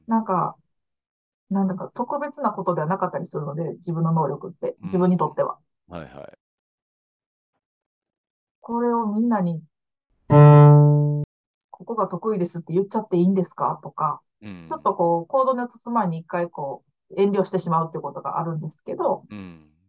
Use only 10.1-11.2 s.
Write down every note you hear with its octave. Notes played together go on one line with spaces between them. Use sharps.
D3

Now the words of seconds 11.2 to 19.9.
ここが得意ですって言っちゃっていいんですかとか、うん。ちょっとこう、行動に移す前に一回こう、遠慮してしまうってことがあるんですけど、うん。